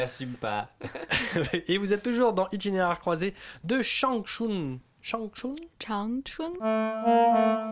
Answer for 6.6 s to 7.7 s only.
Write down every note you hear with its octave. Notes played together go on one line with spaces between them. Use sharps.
A3
A#3
A3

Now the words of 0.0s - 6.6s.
l'assume pas. Et vous êtes toujours dans Itinéraire croisé de Shang Chun Changchun Changchun.